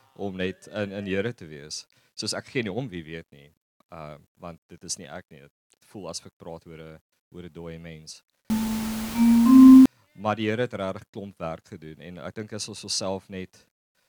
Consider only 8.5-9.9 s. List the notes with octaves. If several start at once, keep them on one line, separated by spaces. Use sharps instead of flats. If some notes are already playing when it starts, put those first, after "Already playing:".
Already playing: A3
A#3
C4